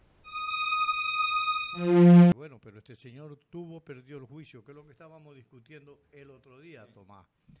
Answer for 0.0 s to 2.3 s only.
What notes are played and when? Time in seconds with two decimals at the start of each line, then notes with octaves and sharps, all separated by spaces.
0.22 D#6
1.72 F3